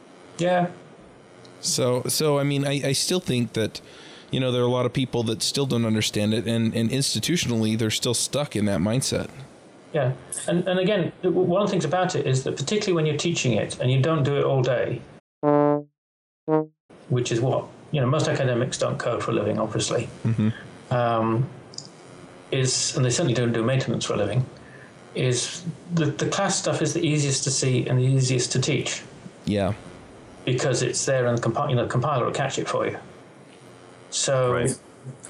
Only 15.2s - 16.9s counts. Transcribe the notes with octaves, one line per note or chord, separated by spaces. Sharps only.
D3
D#3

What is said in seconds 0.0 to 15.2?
yeah, So so I mean, I, I still think that you know there are a lot of people that still don't understand it, and and institutionally they're still stuck in that mindset. yeah. And and again, one of the things about it is that particularly when you're teaching it and you don't do it all day,